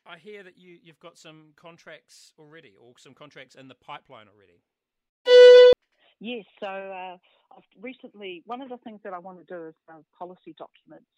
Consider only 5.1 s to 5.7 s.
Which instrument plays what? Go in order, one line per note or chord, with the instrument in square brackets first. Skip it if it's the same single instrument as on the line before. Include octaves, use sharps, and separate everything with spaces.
[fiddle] B4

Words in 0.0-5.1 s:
I hear that you you've got some contracts already, or some contracts in the pipeline already.